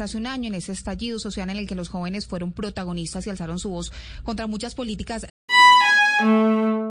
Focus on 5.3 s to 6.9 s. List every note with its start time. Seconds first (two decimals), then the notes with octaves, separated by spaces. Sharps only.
5.51 B5
5.83 G#5
6.22 A3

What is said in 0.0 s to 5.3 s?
hace un año, en ese estallido social en el que los jóvenes fueron protagonistas y alzaron su voz contra muchas políticas